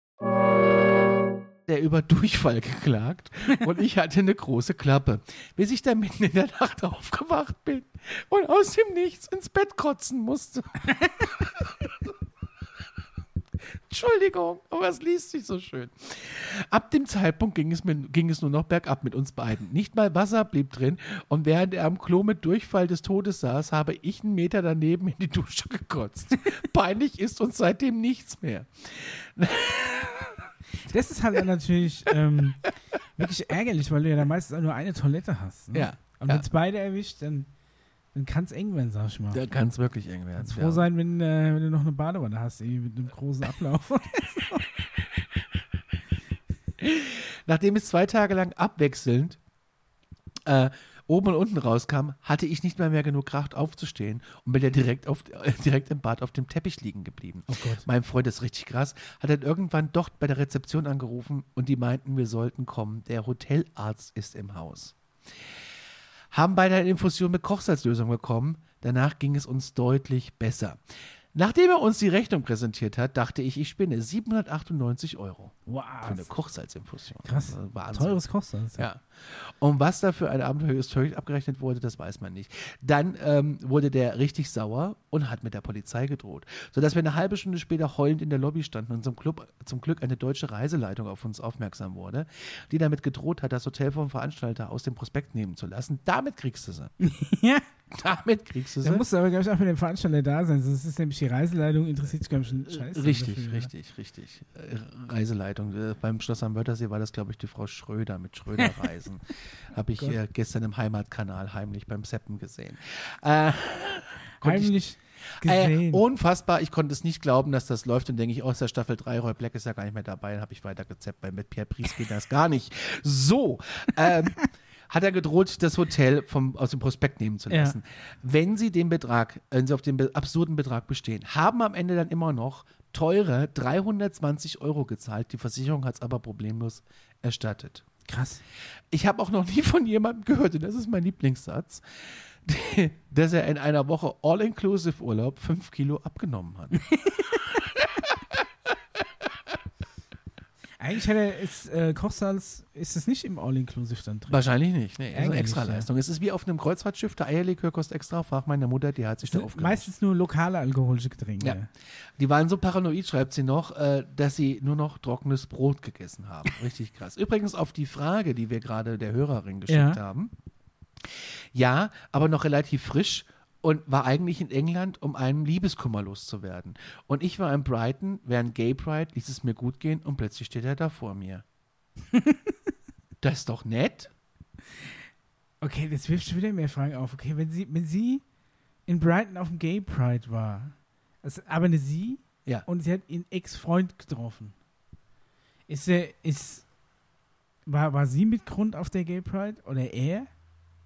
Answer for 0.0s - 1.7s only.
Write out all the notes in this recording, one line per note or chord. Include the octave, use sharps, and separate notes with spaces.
A#2 G3 C#5